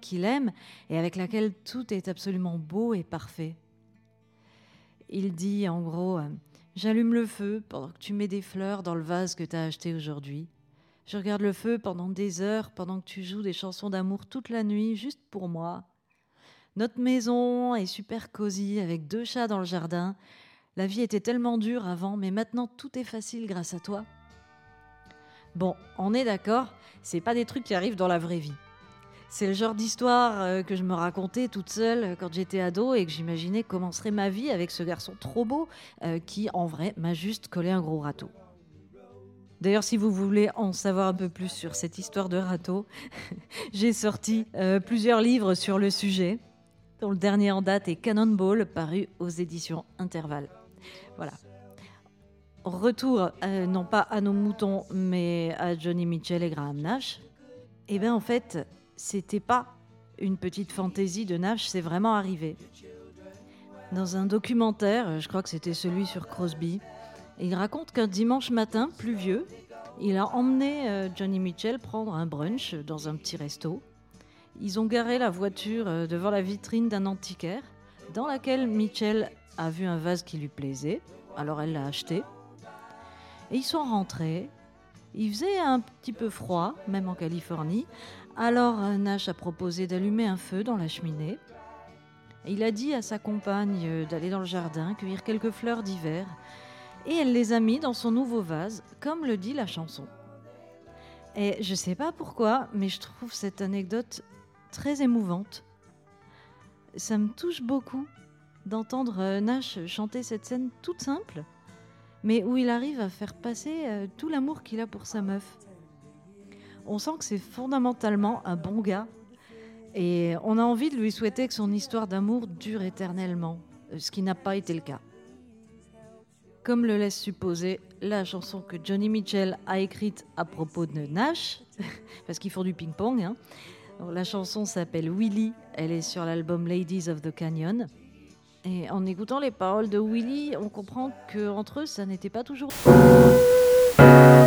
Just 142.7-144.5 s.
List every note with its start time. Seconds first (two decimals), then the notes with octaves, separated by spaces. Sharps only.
142.86 D#2 C#3 F#3 B3 B4
143.99 C#3 B3 F#4 D#5